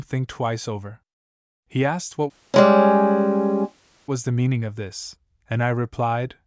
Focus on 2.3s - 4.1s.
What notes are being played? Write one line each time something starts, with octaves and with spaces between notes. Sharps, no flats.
G3 G#3 C#4